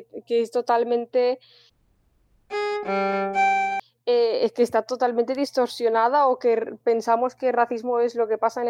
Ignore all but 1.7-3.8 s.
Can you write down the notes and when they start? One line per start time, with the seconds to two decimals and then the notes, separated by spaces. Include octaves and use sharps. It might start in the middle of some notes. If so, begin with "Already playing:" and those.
2.52 G#4
2.86 G3
3.35 G5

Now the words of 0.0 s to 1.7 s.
es totalmente